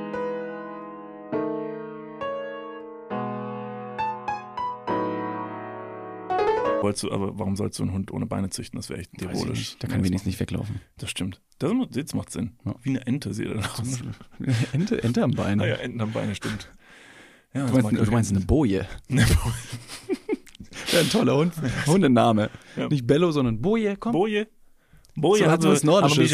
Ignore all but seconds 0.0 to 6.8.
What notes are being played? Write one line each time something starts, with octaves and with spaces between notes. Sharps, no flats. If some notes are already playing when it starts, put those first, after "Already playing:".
Already playing: E3 G#3 B3 D#4
B4
D#3 A3 D#4
C#5
B2 G#3 B3
A5
G#5
B5
A2 F#3 B3 D#4 B5
F#4
G#4
A4
B4
A3 D#4 C#5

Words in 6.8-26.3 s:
wolltest du, aber warum sollst du einen Hund ohne Beine züchten? Das wäre echt nicht. Da kann wenigstens nicht weglaufen. Das stimmt. Das, jetzt macht Sinn. Ja. Wie eine Ente sieht er aus. Ente, Ente am Bein. Ah ja, Enten am Beine, stimmt. Ja, Du meinst, du meinst eine Boje. eine Ja, ein toller Hund. Hundename. Ja. Nicht Bello, sondern Boje, komm. Boje? Boje So hat was Nordisches.